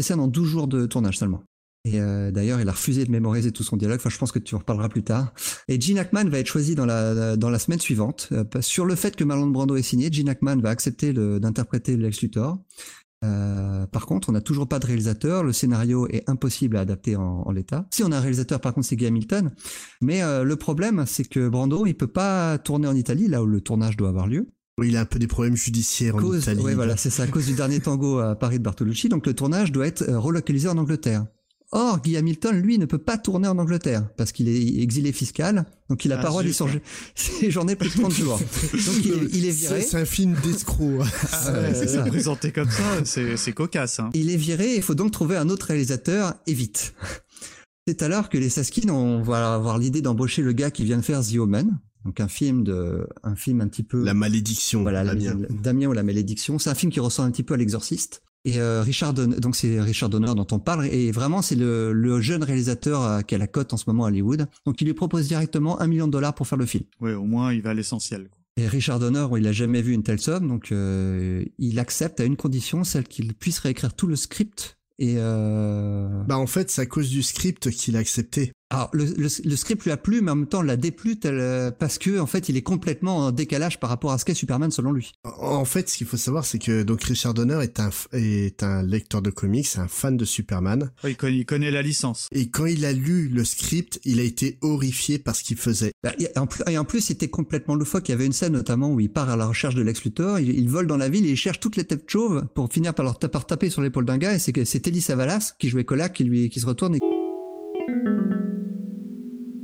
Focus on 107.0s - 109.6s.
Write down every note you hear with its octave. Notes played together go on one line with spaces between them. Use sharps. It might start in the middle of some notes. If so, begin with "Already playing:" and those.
Already playing: E4 F#4 G#4
F#4
F#4
E4
B3
A#3
G#3
F#3
G#3